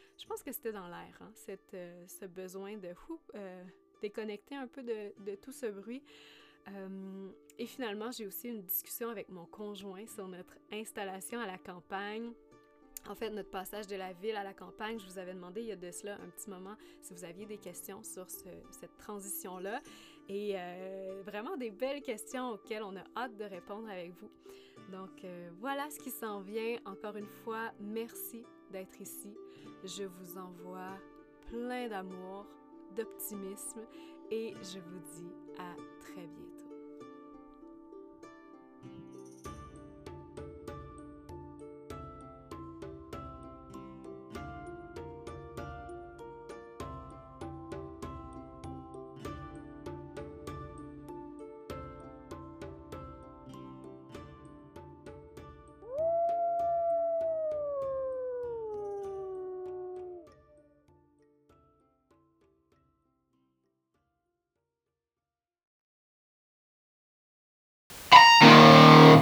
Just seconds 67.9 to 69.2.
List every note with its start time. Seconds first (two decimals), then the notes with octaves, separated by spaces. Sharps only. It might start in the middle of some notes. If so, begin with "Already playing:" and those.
68.14 A#5 B5
68.42 A#2 D#3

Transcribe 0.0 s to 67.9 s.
Je pense que c'était dans l'air, hein, euh, ce besoin de déconnecter un peu de, de tout ce bruit. et finalement, j'ai aussi une discussion avec mon conjoint sur notre installation à la campagne en fait, notre passage de la ville à la campagne, je vous avais demandé il y a de cela un petit moment si vous aviez des questions sur cette transition-là. Et euh, vraiment des belles questions auxquelles on a hâte de répondre avec vous. Donc euh, voilà ce qui s'en vient. Encore une fois, merci d'être ici. Je vous envoie plein d'amour, d'optimisme et je vous dis à très bientôt.